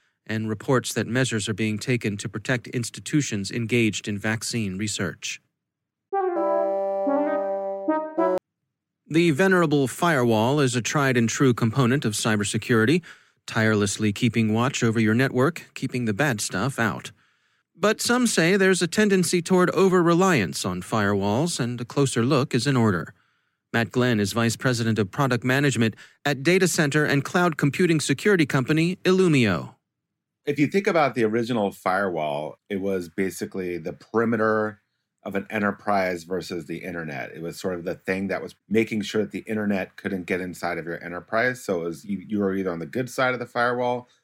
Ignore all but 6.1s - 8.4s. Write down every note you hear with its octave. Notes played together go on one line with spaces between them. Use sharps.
G4
F#4
F4
G3 E4
C#4
D4
D#4
D#4
F#3 E4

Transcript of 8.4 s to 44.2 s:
The venerable firewall is a tried and true component of cybersecurity tirelessly keeping watch over your network, keeping the bad stuff out. But some say there's a tendency toward over reliance on firewalls, and a closer look is in order. Matt Glenn is Vice President of Product Management at data center and cloud computing security company Illumio. If you think about the original firewall, it was basically the perimeter of an enterprise versus the internet. It was sort of the thing that was making sure that the internet couldn't get inside of your enterprise. So it was you, you were either on the good side of the firewall